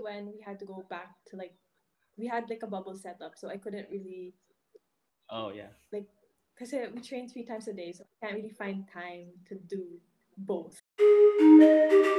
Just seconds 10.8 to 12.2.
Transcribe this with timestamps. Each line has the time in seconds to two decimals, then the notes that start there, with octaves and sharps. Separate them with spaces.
10.99 G#4
11.39 D#4
11.60 D#5
11.90 G4
12.03 G4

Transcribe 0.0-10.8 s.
when we had to go back to like we had like a bubble setup so I couldn't really Oh, yeah. like because we train three times a day so I can't really find time to do both.